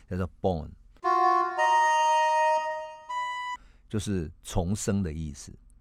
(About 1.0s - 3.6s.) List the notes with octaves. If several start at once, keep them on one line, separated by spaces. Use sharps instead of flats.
F4 F#4
D#5 A#5
B5